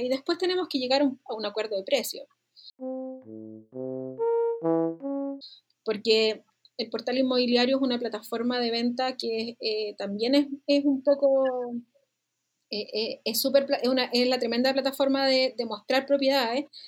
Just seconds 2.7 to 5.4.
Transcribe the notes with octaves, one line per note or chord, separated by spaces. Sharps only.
C4
A2
C3
A#4
E3
C#4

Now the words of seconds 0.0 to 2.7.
Y después tenemos que llegar a un acuerdo de precio,